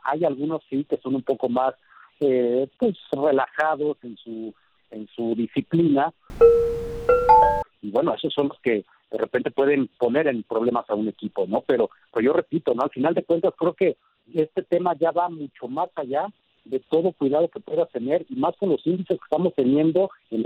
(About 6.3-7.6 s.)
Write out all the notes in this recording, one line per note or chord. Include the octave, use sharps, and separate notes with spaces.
A#4
B4
A5
D5